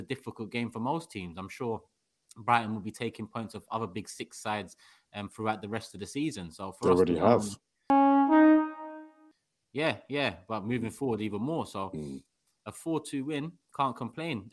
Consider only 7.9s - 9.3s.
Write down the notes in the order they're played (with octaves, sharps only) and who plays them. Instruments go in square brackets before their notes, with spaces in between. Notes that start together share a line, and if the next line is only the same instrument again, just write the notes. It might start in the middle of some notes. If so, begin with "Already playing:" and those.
Already playing: [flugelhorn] C#4
D#4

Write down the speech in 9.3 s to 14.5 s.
yeah, yeah, but moving forward even more. So Mm. A 4-2 win, can't complain.